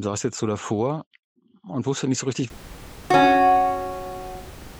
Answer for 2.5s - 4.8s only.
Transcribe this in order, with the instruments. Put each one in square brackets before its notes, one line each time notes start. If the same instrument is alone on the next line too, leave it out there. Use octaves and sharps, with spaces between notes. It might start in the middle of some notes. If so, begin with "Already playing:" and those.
[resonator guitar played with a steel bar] C#4 F#4